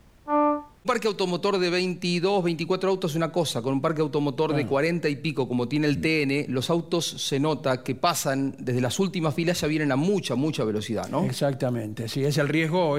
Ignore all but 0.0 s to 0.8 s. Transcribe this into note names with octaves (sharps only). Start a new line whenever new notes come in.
D4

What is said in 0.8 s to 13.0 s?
parque automotor de 22, 24 autos es una cosa, con un parque automotor de 40 y pico como tiene el TN, los autos se nota que pasan desde las últimas filas ya vienen a mucha, mucha velocidad, ¿no? Exactamente, sí, es el riesgo,